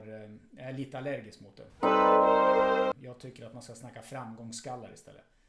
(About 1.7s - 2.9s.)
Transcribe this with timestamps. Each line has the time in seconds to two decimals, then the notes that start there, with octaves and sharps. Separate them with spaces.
1.83 G3 C4 D#4 A4 B4
2.24 A#4 C5